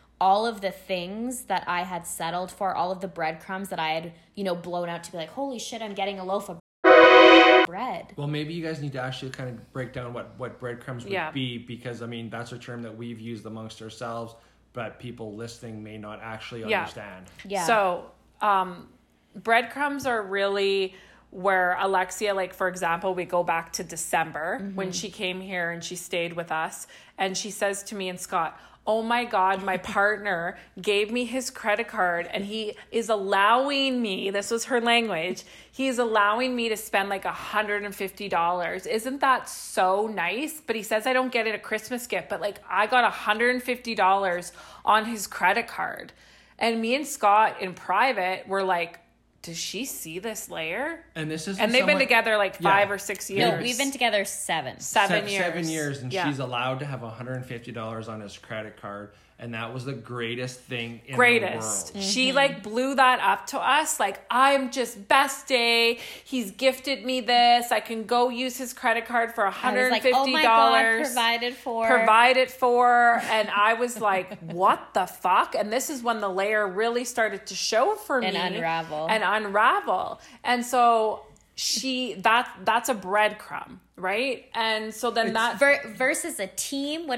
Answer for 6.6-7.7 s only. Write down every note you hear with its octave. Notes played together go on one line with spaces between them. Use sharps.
E4 F#4 B4 C5 D#5 F#5